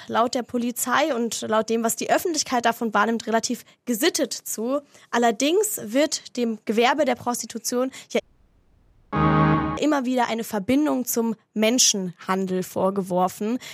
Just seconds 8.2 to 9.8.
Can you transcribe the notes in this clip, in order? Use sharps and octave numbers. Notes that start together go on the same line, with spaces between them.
D#2 D#3 G#3 C#4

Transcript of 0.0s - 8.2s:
laut der Polizei und laut dem, was die Öffentlichkeit davon wahrnimmt, relativ gesittet zu. Allerdings wird dem Gewerbe der Prostitution ja